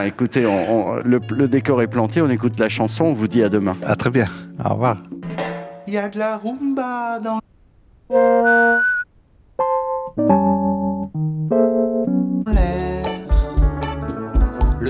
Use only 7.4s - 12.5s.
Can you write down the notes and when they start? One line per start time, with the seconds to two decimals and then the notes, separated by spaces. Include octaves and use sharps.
8.12 A#3 C5
8.44 F#6
9.59 C5 A5 C6
10.17 A2 B3 D#4 D5
10.29 F2 G3 C#4 C#5 G#5 A5
11.15 D#3
11.51 A#3 G#4 A4 C5 E5
12.07 F#3 B3 C#4